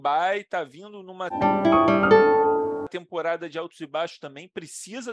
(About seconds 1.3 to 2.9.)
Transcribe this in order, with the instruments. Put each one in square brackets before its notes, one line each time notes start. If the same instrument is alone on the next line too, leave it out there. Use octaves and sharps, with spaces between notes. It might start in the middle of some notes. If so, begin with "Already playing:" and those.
Already playing: [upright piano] G5 A5
[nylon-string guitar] G3 [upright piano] G5 A5
[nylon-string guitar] E4
[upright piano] C#6 D#6
[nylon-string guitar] G3
[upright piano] D#6 F6
[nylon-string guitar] A4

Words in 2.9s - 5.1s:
temporada de altos e baixos também, precisa